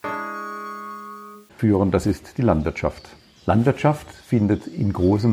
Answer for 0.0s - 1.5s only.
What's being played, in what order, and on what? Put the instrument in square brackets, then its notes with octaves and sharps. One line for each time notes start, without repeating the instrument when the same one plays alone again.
[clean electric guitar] G#3 [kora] D4 E4 [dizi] C#6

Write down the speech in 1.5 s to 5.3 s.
führen. Das ist die Landwirtschaft. Landwirtschaft findet in großem